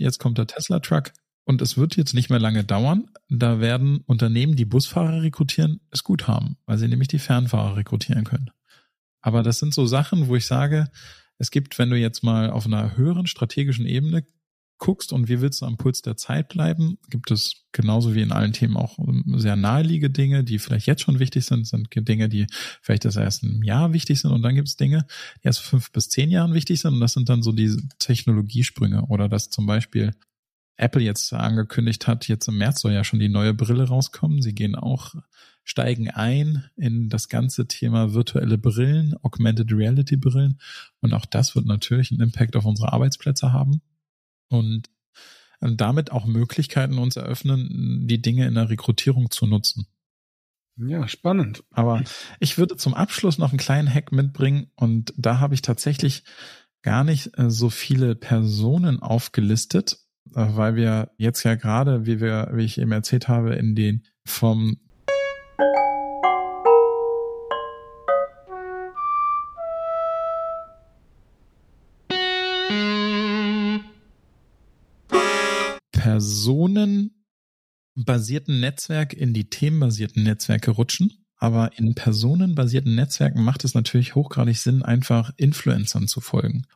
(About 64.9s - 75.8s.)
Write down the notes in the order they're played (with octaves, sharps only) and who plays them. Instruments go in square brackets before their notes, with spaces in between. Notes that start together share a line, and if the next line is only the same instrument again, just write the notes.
[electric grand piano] C#5
[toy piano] D4 C#5 D5
G5 G#5
F#4 D5 F#5 G5 C6 D6
A#4 G5 A#5 B5
D5 C6
C#5 F5 D#6
[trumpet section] F#4
D6
E5
[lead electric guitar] F#4
G#3
[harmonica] G3 G#3 C#4 [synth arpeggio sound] B3 F#4 F5
[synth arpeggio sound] D#6 D7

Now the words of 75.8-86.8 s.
personenbasierten Netzwerk in die themenbasierten Netzwerke rutschen. Aber in personenbasierten Netzwerken macht es natürlich hochgradig Sinn, einfach Influencern zu folgen.